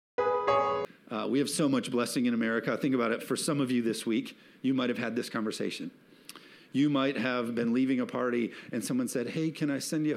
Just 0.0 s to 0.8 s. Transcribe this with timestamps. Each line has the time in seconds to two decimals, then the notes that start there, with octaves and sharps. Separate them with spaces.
0.18 G#4 B4
0.47 G#4 C#5